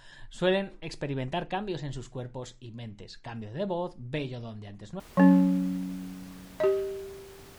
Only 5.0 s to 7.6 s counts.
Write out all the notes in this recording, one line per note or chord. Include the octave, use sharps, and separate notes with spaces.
F#3 C#4
G4 D#5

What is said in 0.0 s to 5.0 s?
suelen experimentar cambios en sus cuerpos y mentes, cambios de voz, bello donde antes no